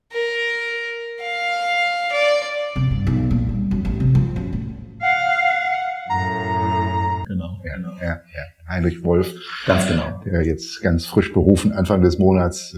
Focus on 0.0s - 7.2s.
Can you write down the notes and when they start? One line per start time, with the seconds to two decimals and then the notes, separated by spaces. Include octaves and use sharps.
0.12 A#4
1.21 F5
2.12 D5
2.76 C3
2.91 G2
3.07 B1
3.31 A#2
3.49 G3
3.71 F#2
3.85 A1
4.00 C3
4.15 F3
4.36 F#2
4.53 A2
5.03 F5 F#5
6.10 F#2 A2 A#5